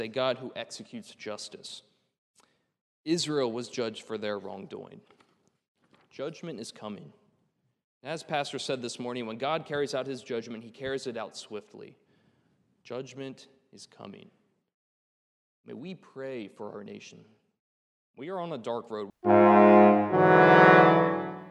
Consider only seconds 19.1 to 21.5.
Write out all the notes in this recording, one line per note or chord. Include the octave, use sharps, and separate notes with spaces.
G#2 F4
G#2 D3 E3 F#3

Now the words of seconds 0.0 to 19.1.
a God who executes justice. Israel was judged for their wrongdoing. Judgment is coming. As Pastor said this morning, when God carries out his judgment, he carries it out swiftly. Judgment is coming. May we pray for our nation. We are on a dark road.